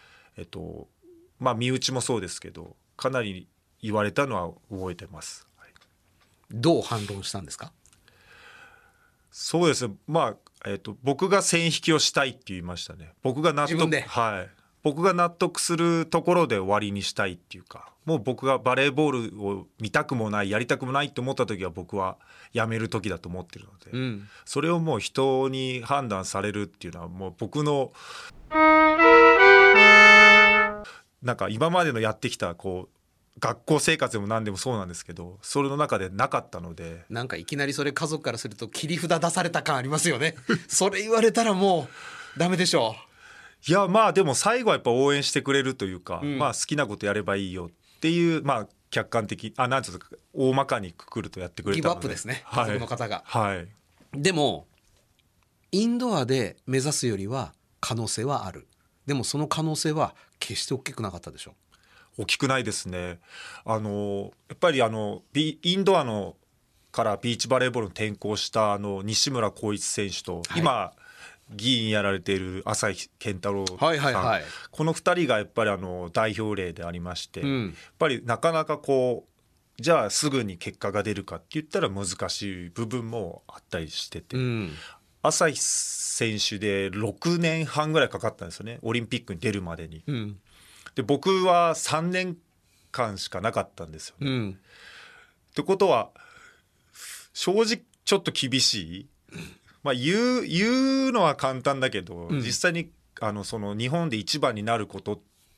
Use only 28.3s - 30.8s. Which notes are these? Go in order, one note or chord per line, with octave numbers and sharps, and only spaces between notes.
D#4
E4 A#4 E5
G4 B4 F#5
G#3 A4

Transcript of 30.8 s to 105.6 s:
なんか今までのやってきた、こう、学校生活でも何でもそうなんですけど、それの中でなかったので、なんかいきなりそれ家族からすると切り札出された感ありますよね。それ言われたらもうダメでしょいやまあでも最後はやっぱ応援してくれるというか、ん。まあ好きなことやればいいよっていうまあ客観的あなんていうか大まかにくくるとやってくれたので。ギブアップですね。はい、家族の方が。はい。でもインドアで目指すよりは可能性はある。でもその可能性は決して大きくなかったでしょ大きくないですね。あのやっぱりあのビインドアのからビーチバレーボールに転向したあの西村光一選手と、はい。今議員やられている朝日健太郎さん、はいはいはい。この2人がやっぱりあの代表例でありまして、うん。やっぱりなかなかこうじゃあすぐに結果が出るかって言ったら難しい部分もあったりしてて、うん 朝日選手で6年半ぐらいかかったんですよねオリンピックに出るまでに。うん で僕は3年 間しかなかったんですよね。うんってことは、正直ちょっと厳しい。まあ言う、言うのは簡単だけど、ん実際に、あの、その日本で一番になること